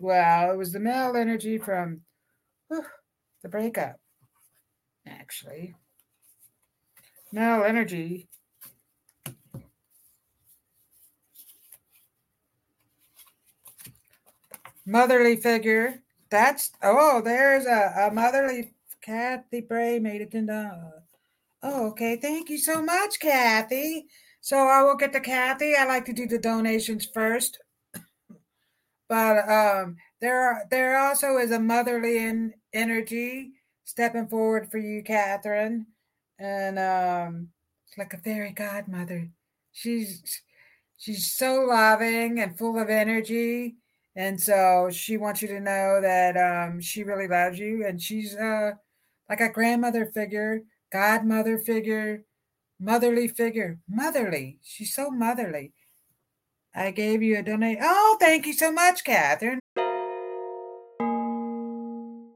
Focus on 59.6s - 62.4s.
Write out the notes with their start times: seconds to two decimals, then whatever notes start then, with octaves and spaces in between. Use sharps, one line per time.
59.76 F#4 A#4 C5 E5 F5 A#5
61.00 A#3 A#4 G#5